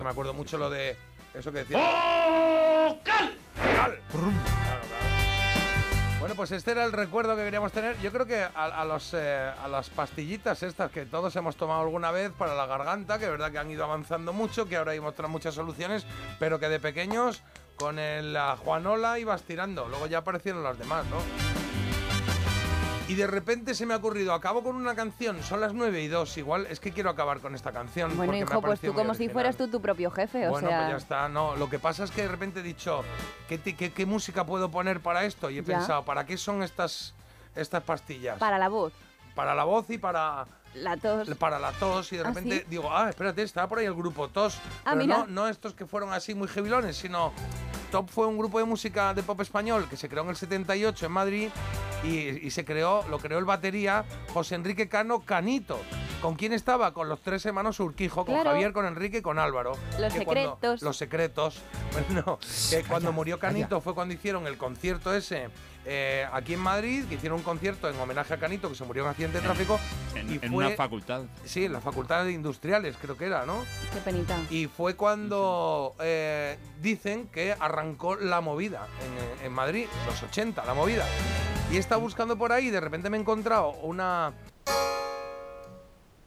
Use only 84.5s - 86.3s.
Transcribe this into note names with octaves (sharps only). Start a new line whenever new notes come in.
C#4 F4 G#4 A#4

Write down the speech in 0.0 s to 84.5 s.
que me acuerdo mucho lo de eso que decía. ¡Ocal! Claro. Bueno, pues este era el recuerdo que queríamos tener. Yo creo que a, a los, eh, a las pastillitas estas que todos hemos tomado alguna vez para la garganta, que es verdad que han ido avanzando mucho, que ahora hay otras muchas soluciones, pero que de pequeños con el, la Juanola ibas tirando. Luego ya aparecieron las demás, ¿no? Y de repente se me ha ocurrido, acabo con una canción, son las 9 y 2, igual es que quiero acabar con esta canción. Bueno, hijo, pues tú como si fueras tú tu propio jefe, o Bueno, sea... pues ya está. No, lo que pasa es que de repente he dicho, ¿qué, ti- qué- qué música puedo poner para esto? Y he Ya. pensado, ¿para qué son estas, estas pastillas? Para la voz, Para la voz y para, la tos... para la tos. Y de ¿Ah, repente sí? digo, ah, espérate, estaba por ahí el grupo Tos. Ah, pero mira. no, no estos que fueron así muy jevilones, sino Top fue un grupo de música de pop español que se creó en el 78 en Madrid y, y se creó, lo creó el batería José Enrique Cano Canito. ¿Con quién estaba? Con los tres hermanos Urquijo, con Claro. Javier, con Enrique y con Álvaro. Los Que cuando- secretos. los secretos. Bueno, que cuando murió Canito fue cuando hicieron el concierto ese eh, aquí en Madrid, que hicieron un concierto en homenaje a Canito, que se murió en accidente de tráfico. En, y en fue, una facultad. Sí, en la Facultad de Industriales, creo que era, ¿no? Qué penita. Y fue cuando eh, dicen que arrancó la movida en, en Madrid, los 80, la movida. Y he estado buscando por ahí y de repente me he encontrado una.